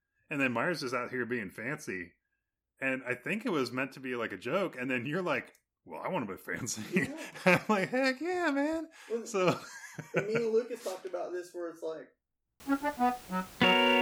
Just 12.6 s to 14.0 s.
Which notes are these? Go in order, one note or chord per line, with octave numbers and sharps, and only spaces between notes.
C#4
D4
B3
F#3
F#3 B3 F#4 A#4 C#5